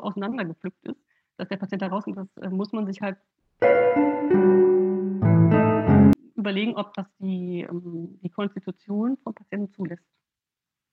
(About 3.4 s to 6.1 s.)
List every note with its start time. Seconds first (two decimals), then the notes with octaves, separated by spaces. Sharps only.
3.62 B4 C#5 F5
3.96 D4
4.31 G3 F#4
5.22 A2 E3
5.51 A3 D#4
5.87 F#2 C#3 G#3 C4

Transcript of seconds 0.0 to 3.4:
auseinandergepflückt ist, dass der Patient da rauskommt. Das äh, muss man sich halt